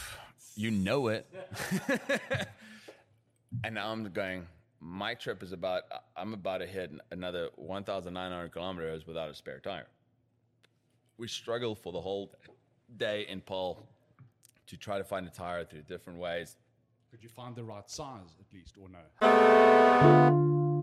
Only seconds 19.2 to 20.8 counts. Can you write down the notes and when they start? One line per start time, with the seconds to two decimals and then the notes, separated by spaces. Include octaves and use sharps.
19.22 C3 G#3 A3 B3
20.01 D3 F4